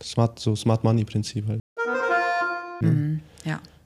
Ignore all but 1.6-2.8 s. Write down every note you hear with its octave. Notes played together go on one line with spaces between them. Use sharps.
A#4
B3
C5
A#4
F4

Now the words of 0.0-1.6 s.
Smart, so Smart Money Prinzip halt.